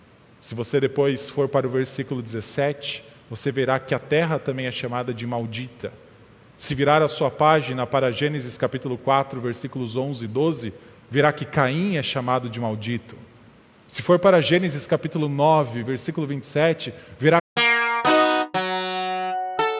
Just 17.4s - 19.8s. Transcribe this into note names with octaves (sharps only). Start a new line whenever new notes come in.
A#3
B3 D#4 F#4
F#3
A4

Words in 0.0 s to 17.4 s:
Se você depois for para o versículo 17, você verá que a terra também é chamada de maldita. Se virar a sua página para Gênesis capítulo 4, versículos 11 e 12, verá que Caim é chamado de maldito. Se for para Gênesis capítulo 9, versículo 27, verá